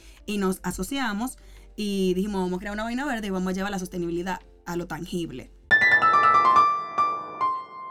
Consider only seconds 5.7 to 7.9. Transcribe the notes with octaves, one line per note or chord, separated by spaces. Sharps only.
A6
B6
A6
E6
D6
E6
D6
C6
D6
D6
C6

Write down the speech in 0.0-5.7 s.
Y nos asociamos y dijimos, vamos a crear una vaina verde y vamos a llevar la sostenibilidad a lo tangible.